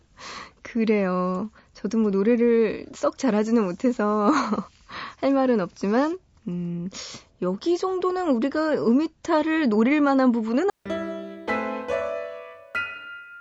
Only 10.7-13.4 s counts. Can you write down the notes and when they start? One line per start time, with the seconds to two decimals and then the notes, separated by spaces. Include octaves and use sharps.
10.85 G3 E4
11.47 A3 C4 B4 G#5 E6 B6
11.88 B4 C#5 D5 E5
12.75 F6 B6 D#7 F7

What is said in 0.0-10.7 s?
그래요. 저도 뭐 노래를 썩 잘하지는 못해서 할 말은 없지만, 음, 여기 정도는 우리가 음이탈을 노릴 만한 부분은